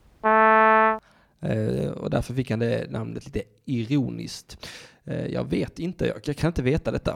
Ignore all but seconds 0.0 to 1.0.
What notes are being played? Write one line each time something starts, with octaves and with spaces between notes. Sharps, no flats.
A3